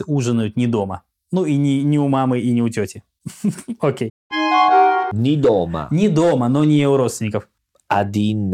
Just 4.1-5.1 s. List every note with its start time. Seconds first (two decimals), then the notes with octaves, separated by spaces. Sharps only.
4.32 D#4 G#5 C6
4.51 F#5 C#6
4.71 G4 A#4 F#5
4.96 F#4